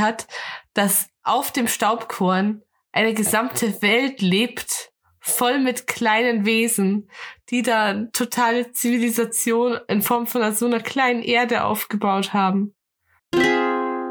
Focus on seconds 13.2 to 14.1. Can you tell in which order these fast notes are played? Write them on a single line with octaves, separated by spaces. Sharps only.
F4 C4 E5 G#4